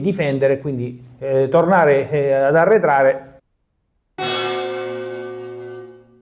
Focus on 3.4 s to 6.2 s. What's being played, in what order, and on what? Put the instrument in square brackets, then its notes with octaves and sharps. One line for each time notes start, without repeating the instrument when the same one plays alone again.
[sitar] A#2 C4 F#4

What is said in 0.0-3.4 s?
difendere, quindi eh, tornare eh, ad arretrare,